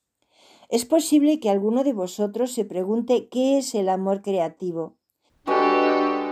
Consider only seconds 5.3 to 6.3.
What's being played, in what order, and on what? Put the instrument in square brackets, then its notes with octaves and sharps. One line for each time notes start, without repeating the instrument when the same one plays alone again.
[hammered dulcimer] G#3 F#4 B4 [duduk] D4 [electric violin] G4 A4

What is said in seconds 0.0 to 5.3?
Es posible que alguno de vosotros se pregunte qué es el amor creativo,